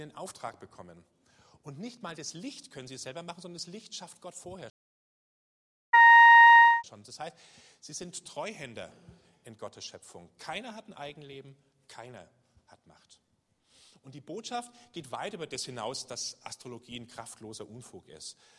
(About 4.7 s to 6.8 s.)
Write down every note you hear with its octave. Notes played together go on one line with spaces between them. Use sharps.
A#5